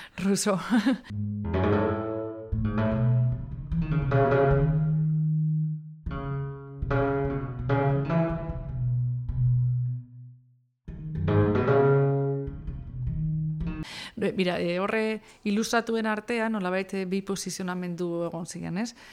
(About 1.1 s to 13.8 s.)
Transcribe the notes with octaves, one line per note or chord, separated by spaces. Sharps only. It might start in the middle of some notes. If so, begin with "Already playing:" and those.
Already playing: G#2
E2
F#2
G#2
A2
A2
G#2
A2
B2
C#3
D#3
E3
D#3
C#3
B2
C#3
B2
C#3
D#3
D#3
C#3
B2
C#3
C#3
B2
B2
C#3
E3
D#3
E3
D#3
C#3
B2
B2
D#3
F#2
G#2
A2
B2
C#3
D#3
C#3
B2
D#3
E3
D#3